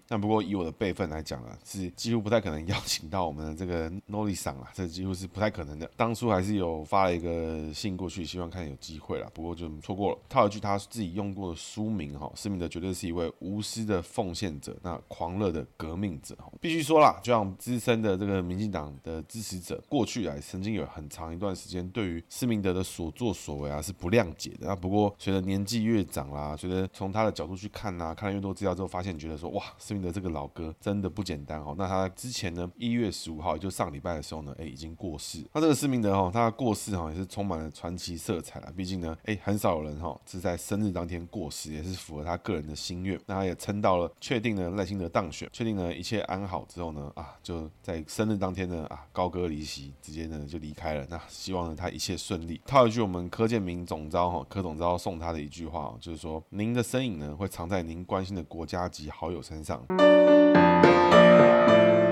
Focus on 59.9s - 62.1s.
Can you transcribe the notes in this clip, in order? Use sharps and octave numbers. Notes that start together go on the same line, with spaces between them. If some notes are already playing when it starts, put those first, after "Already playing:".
Already playing: F#3
D4 D5
D4
F2
F3
A#1 D5
F3
A2 D5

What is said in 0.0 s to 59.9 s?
那不过以我的辈分来讲啊，是几乎不太可能邀请到我们的这个 Noli 桑啊，这几乎是不太可能的。当初还是有发了一个信过去，希望看有机会了，不过就错过了。套一句他自己用过的书名哈。施明德绝对是一位无私的奉献者，那狂热的革命者。必须说啦，就像资深的这个民进党的支持者，过去来曾经有很长一段时间，对于施明德的所作所为啊是不谅解的。那不过随着年纪越长啦，随着从他的角度去看呐，看了越多资料之后，发现觉得说哇，施明德这个老哥真的不简单哦。那他之前呢，一月十五号，也就上礼拜的时候呢，哎，已经过世。那这个施明德哈，他过世哈也是充满了传奇色彩啦。毕竟呢，哎，很少有人哈是在生日当天过世，也是符合他个人的心愿，那他也撑到了确定了赖清德当选，确定了一切安好之后呢，啊，就在生日当天呢，啊，高歌离席，直接呢就离开了。那希望呢他一切顺利。套一句我们柯建铭总招哈，柯总招送他的一句话，就是说您的身影呢会藏在您关心的国家级好友身上。